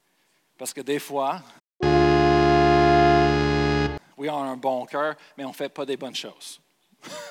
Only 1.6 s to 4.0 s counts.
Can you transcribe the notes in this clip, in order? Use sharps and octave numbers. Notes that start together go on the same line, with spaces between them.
D2 F4 G#4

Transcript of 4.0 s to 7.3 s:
oui, on a un bon cœur, mais on ne fait pas des bonnes choses.